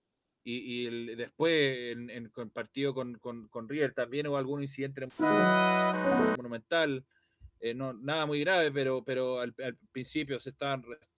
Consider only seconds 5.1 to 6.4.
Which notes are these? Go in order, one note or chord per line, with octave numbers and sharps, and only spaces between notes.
D#3 E4 B4 D#5 F#5
G#3
F#3
G#3 D#4 F#4 B4
C#4
B3
A3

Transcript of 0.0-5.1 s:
y, después en, en- el partido con, con, River también hubo algún incidente en el